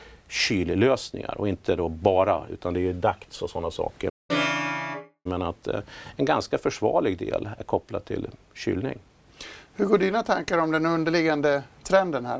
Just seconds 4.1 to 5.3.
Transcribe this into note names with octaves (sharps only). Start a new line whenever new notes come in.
C#3 E3 D4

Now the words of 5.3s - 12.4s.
Men att eh, en ganska försvarlig del är kopplad till kylning. Hur går dina tankar om den underliggande trenden här?